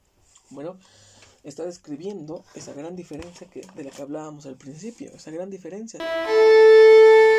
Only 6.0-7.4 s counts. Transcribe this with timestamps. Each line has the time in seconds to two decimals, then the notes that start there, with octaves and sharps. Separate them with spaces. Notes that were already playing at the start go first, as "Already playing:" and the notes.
Already playing: E4
6.26 A4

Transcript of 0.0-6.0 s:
Bueno, está describiendo esa gran diferencia que, de la que hablábamos al principio, esa gran diferencia